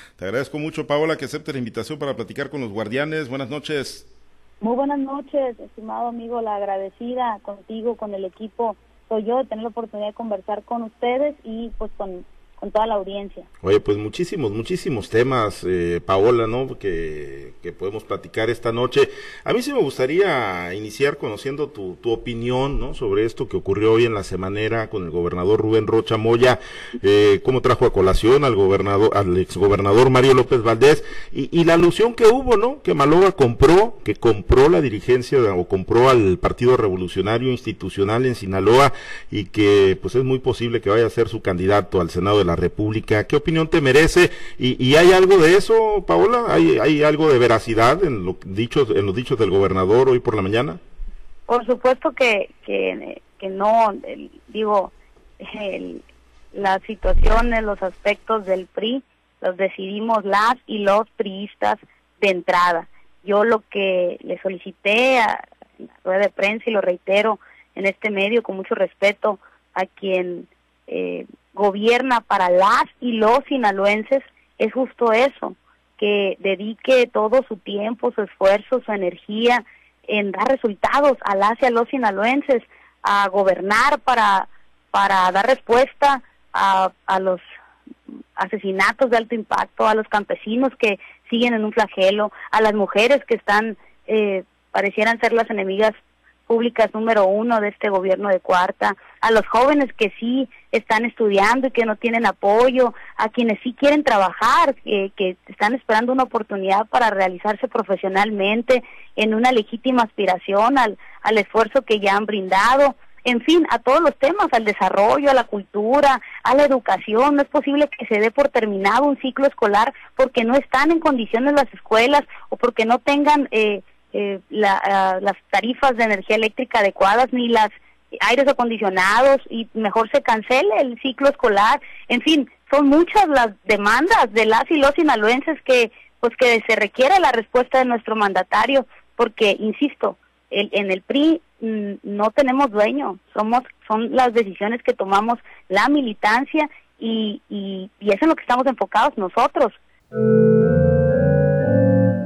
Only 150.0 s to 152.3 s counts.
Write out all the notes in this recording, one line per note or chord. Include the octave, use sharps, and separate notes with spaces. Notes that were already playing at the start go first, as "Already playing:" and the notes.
C3 E3 A3 A4 B4
F2 D3 F3 A#3 A#4 C5
D3 G3 C4 B4 C#5
A2 F#3 A#3 C#4 C5 D5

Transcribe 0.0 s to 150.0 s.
Te agradezco mucho, Paola, que acepte la invitación para platicar con los Guardianes. Buenas noches. Muy buenas noches, estimado amigo, la agradecida contigo, con el equipo, soy yo de tener la oportunidad de conversar con ustedes y pues con con toda la audiencia. Oye, pues muchísimos, muchísimos temas, eh, Paola, ¿no? Que, podemos platicar esta noche. A mí sí me gustaría iniciar conociendo tu, opinión, ¿no? Sobre esto que ocurrió hoy en la semanera con el gobernador Rubén Rocha Moya, eh, cómo trajo a colación al gobernador, al exgobernador Mario López Valdés y, y la alusión que hubo, ¿no? Que Maloba compró, que compró la dirigencia o compró al Partido Revolucionario Institucional en Sinaloa y que pues es muy posible que vaya a ser su candidato al Senado de la República. ¿Qué opinión te merece? ¿Y, hay algo de eso, Paola? ¿Hay, ¿Hay algo de veracidad en, lo dicho, en los dichos del gobernador hoy por la mañana? Por supuesto que, que, que no, digo, las situaciones, los aspectos del PRI los decidimos las y los priistas de entrada. Yo lo que le solicité a la rueda de prensa y lo reitero en este medio con mucho respeto a quien eh, gobierna para las y los sinaloenses es justo eso, que dedique todo su tiempo, su esfuerzo, su energía en dar resultados a las y a los sinaloenses, a gobernar para, para dar respuesta a, a los asesinatos de alto impacto, a los campesinos que siguen en un flagelo, a las mujeres que están, eh, parecieran ser las enemigas públicas número uno de este gobierno de cuarta, a los jóvenes que sí están estudiando y que no tienen apoyo, a quienes sí quieren trabajar, que están esperando una oportunidad para realizarse profesionalmente en una legítima aspiración al, al esfuerzo que ya han brindado, en fin, a todos los temas, al desarrollo, a la cultura, a la educación. No es posible que se dé por terminado un ciclo escolar porque no están en condiciones las escuelas o porque no tengan eh, eh, la, las tarifas de energía eléctrica adecuadas ni las aires acondicionados y mejor se cancele el ciclo escolar. En fin, son muchas las demandas de las y los sinaloenses que pues que se requiere la respuesta de nuestro mandatario porque insisto, el, en el PRI mm, no tenemos dueño, somos son las decisiones que tomamos la militancia y, y, es en lo que estamos enfocados nosotros.